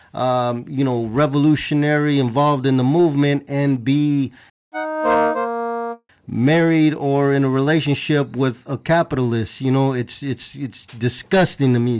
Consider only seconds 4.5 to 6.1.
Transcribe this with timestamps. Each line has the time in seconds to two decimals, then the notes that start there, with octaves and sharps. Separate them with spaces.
4.74 D#4 F#5
5.04 A#3 C5
5.35 A#3 C5